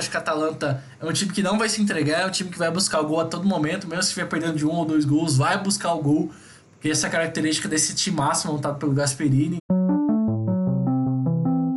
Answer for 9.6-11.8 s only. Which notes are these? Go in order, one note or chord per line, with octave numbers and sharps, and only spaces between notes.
F#3
D4
A3
A2
F#3
C3
C4
C3
E3
C4